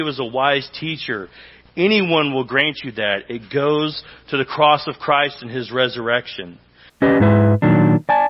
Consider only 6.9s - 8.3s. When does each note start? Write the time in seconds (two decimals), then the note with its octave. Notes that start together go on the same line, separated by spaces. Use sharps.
7.02 C#4 G4 B4 D5 D#5
7.20 G#2 G#3 E4 B4 E5
7.62 A#2 D#3 F#3 D4
8.09 D5 G#5 A5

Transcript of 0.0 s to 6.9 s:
was a wise teacher. Anyone will grant you that. It goes to the cross of Christ and His resurrection.